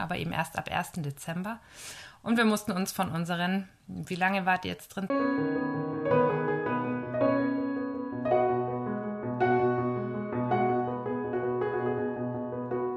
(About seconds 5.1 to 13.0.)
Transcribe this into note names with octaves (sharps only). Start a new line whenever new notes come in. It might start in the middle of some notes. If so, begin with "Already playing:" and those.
Already playing: C#4 C#5
B3
D#3
B3
D#3
D#3
C#5
D#3 B3 B4
D#3 G#4
D#3 G#4
B2 B3 B4
B3
B2
D#5
B3 C#4 C#5
B3
B3
B3
B3
B2
D#5
B3 F#4 F#5
B2
B3
G#3
G#3
B2
B2 F#4 F#5
B2
B2
G#3
G#3
B2
G#3 F#4 F#5
B2
B3
B3 G#4
B2
F#4
B3
B3 G#4
F#4
B2
G#4
B2
B2
B2
B3
B3 F#4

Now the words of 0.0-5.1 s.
aber eben erst ab 1. Dezember. Und wir mussten uns von unseren, wie lange wart ihr jetzt drin?